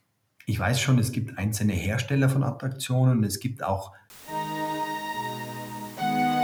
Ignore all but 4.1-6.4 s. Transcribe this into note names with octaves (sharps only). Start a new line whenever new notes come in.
D#3 G#3 D#4 A#5
B2 G#3 D#4
D#3 G#3 B3 F#5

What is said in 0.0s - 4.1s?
Ich weiß schon, es gibt einzelne Hersteller von Attraktionen, es gibt auch